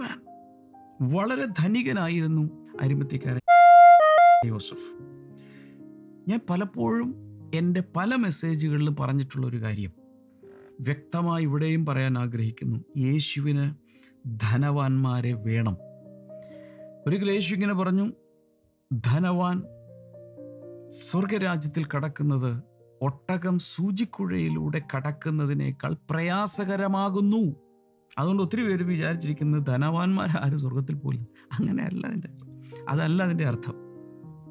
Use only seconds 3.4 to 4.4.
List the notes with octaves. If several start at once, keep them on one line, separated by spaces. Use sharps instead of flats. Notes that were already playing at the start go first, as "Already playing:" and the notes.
F5
D#5
F5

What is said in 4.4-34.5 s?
യോസഫ്. ഞാൻ പലപ്പോഴും എന്റെ പല മെസ്സേജുകളിലും പറഞ്ഞിട്ടുള്ള ഒരു കാര്യം. വ്യക്തമായി ഇവിടെയും പറയാൻ ആഗ്രഹിക്കുന്നു. യേശുവിന് ധനവാന്മാരെ വേണം. ഒരിക്കൽ യേശു ഇങ്ങനെ പറഞ്ഞു ധനവാൻ സ്വർഗരാജ്യത്തിൽ കടക്കുന്നത് ഒട്ടകം സൂചിക്കുഴയിലൂടെ കടക്കുന്നതിനേക്കാൾ പ്രയാസകരമാകുന്നു. അതുകൊണ്ട് ഒത്തിരി പേര് വിചാരിച്ചിരിക്കുന്നത് ധനവാന്മാരാരും സ്വർഗത്തിൽ പോലും അങ്ങനെയല്ല അതിന്റെ അതല്ല അതിന്റെ അർത്ഥം.